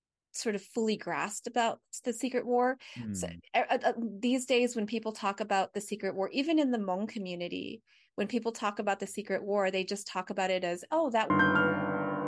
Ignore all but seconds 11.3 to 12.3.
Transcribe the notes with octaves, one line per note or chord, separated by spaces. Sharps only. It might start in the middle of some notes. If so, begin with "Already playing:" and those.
Already playing: G1 G2 D#3 C6 F6
G6
F6